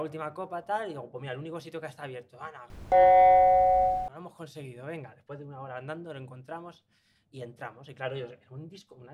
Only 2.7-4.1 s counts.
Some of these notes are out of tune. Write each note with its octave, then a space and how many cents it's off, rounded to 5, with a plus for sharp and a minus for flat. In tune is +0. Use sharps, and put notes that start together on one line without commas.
C#5 -20 F#5 +5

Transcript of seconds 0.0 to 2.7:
última copa tal. Y digo, pues mira, el único sitio que está abierto. Ah, no,